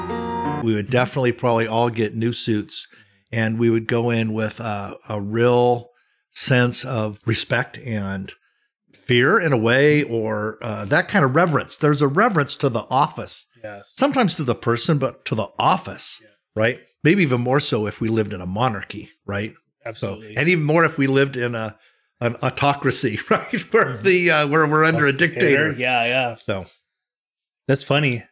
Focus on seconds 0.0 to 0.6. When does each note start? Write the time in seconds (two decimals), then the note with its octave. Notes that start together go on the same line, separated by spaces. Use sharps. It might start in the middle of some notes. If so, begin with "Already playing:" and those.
Already playing: F2 F#3 A#5
0.09 A#3
0.45 D3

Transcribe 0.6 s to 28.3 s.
We would definitely probably all get new suits, and we would go in with a, a real sense of respect and fear in a way, or uh, that kind of reverence. There's a reverence to the office, yes. Sometimes to the person, but to the office, yeah. Right? Maybe even more so if we lived in a monarchy, right? Absolutely, so, and even more if we lived in a an autocracy, right? Where mm-hmm. the uh, where we're under a dictator. Yeah, yeah. So that's funny.